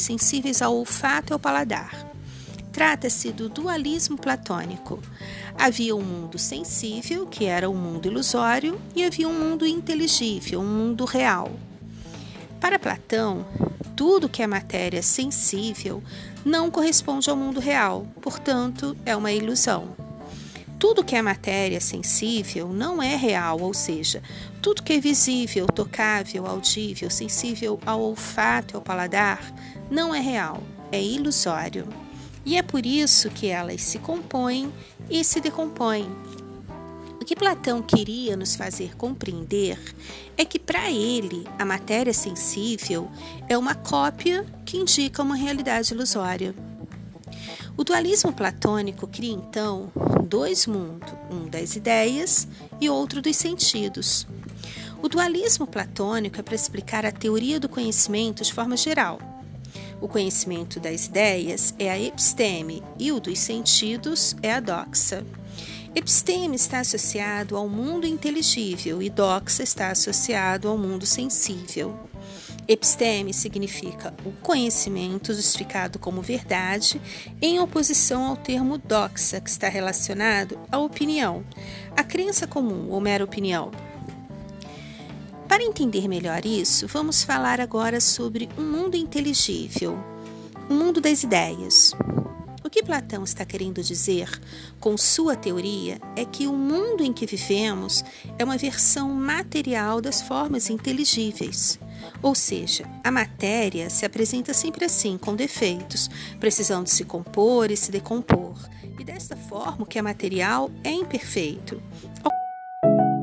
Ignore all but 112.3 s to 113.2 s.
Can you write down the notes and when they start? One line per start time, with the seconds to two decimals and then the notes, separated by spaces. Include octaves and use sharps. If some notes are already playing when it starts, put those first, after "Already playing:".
Already playing: F#5
112.83 C#3 E3 G#3 E5
112.99 F#5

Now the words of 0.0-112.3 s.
sensíveis ao olfato e ao paladar. Trata-se do dualismo platônico. Havia um mundo sensível, que era um mundo ilusório, e havia um mundo inteligível, um mundo real. Para Platão, tudo que é matéria sensível não corresponde ao mundo real, portanto, é uma ilusão. Tudo que é matéria sensível não é real, ou seja, tudo que é visível, tocável, audível, sensível ao olfato e ao paladar, não é real, é ilusório. E é por isso que elas se compõem e se decompõem. Que Platão queria nos fazer compreender é que, para ele, a matéria sensível é uma cópia que indica uma realidade ilusória. O dualismo platônico cria então dois mundos, um das ideias e outro dos sentidos. O dualismo platônico é para explicar a teoria do conhecimento de forma geral. O conhecimento das ideias é a episteme e o dos sentidos é a doxa. Episteme está associado ao mundo inteligível e doxa está associado ao mundo sensível. Episteme significa o conhecimento justificado como verdade, em oposição ao termo doxa, que está relacionado à opinião, a crença comum ou mera opinião. Para entender melhor isso, vamos falar agora sobre um mundo inteligível, o um mundo das ideias. O que Platão está querendo dizer com sua teoria é que o mundo em que vivemos é uma versão material das formas inteligíveis. Ou seja, a matéria se apresenta sempre assim, com defeitos, precisando se compor e se decompor. E desta forma, o que é material é imperfeito. Ao